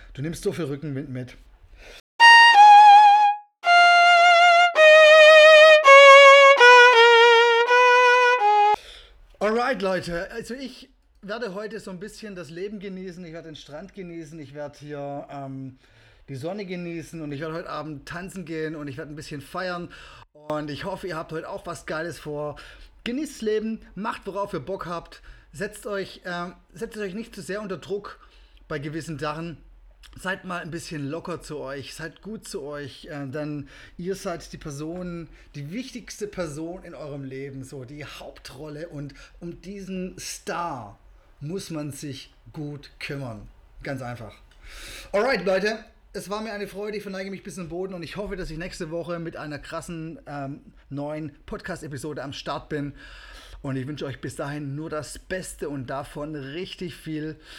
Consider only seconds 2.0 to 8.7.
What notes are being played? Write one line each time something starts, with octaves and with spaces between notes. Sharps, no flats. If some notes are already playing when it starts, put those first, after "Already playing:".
A#5
G#5
F5
D#5
C#5
B4
A#4
B4
G#4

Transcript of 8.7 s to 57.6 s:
Alright, Leute. Also ich werde heute so ein bisschen das Leben genießen. Ich werde den Strand genießen. Ich werde hier ähm, die Sonne genießen und ich werde heute Abend tanzen gehen und ich werde ein bisschen feiern. Und ich hoffe, ihr habt heute auch was Geiles vor. Genießt das Leben, macht worauf ihr Bock habt. Setzt euch, äh, setzt euch nicht zu sehr unter Druck bei gewissen Sachen seid mal ein bisschen locker zu euch, seid gut zu euch, äh, denn ihr seid die Person, die wichtigste Person in eurem Leben, so die Hauptrolle und um diesen Star muss man sich gut kümmern. Ganz einfach. Alright, Leute, es war mir eine Freude, ich verneige mich bis zum Boden und ich hoffe, dass ich nächste Woche mit einer krassen ähm, neuen Podcast-Episode am Start bin. Und ich wünsche euch bis dahin nur das Beste und davon richtig viel.